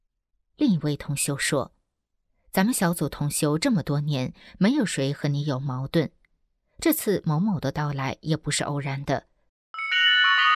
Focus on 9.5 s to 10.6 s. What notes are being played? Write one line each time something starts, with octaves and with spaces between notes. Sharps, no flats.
E6 C#7
F#6 A#6 C#7 D7 F7 F#7
A6 C#7
C#6 E6 D7
C#6 D#6 B6 F7 G7